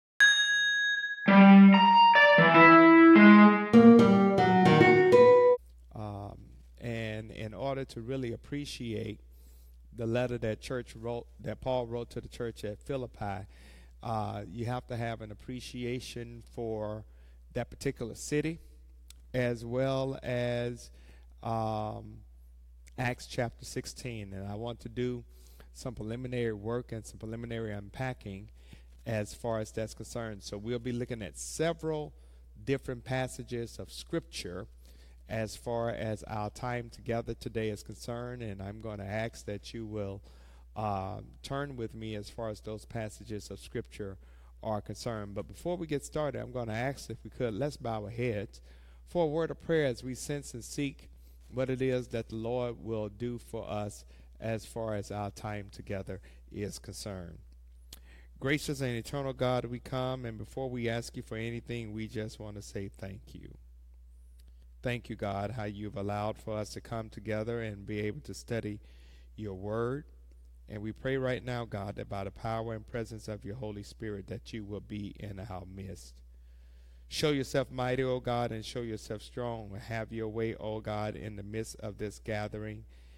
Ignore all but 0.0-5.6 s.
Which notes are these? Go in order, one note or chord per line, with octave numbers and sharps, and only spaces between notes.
G#6
G3
A#5
D5
E3
E4
G#3
A#3
G3
F#3
D#3
F#4
B4